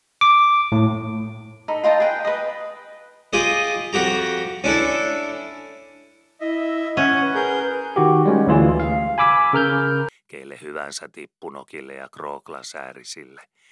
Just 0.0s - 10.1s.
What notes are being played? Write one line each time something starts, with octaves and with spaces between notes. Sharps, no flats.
D6
A2
D#4 A4 B5
F4 D#5 G5 A5
G#4 B4 G5
B4 D#5
F4 G4 G#4 D#5
F2 F#4 G4 A#5
C#4 D4 E4 A4
E4 D#5 E5
C#4 F#5
B4
G#4 A#4 G6
D#3 F#4 G4
G3 G#3 C#4
D2 E3 F4 G#4
F5
G#5 B5 D6 E6 B6
C#3 A#4 F6 G6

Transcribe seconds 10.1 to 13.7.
keille hyvänsä tippunokille ja krooklasäärisille–